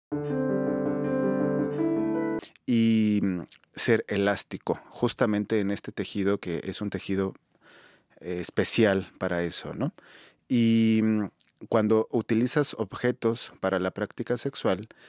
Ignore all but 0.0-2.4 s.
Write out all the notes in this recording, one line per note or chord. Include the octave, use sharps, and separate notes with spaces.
D3
C4
G3
D3
D3
C4
G3
D3
D3
E4
A3
B4